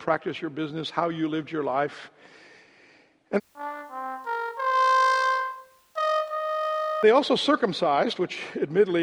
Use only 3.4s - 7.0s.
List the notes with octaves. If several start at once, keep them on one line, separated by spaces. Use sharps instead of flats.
D4
C4
A#4
C5
D#5
D#5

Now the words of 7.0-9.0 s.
they also circumcised, which admittedly